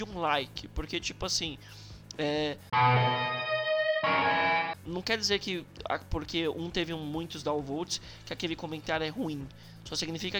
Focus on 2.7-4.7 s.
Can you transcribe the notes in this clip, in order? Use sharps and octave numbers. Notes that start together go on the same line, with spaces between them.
B2
D#5
C#4 A#4
E5 G#5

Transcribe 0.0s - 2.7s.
um like, porque tipo assim, é,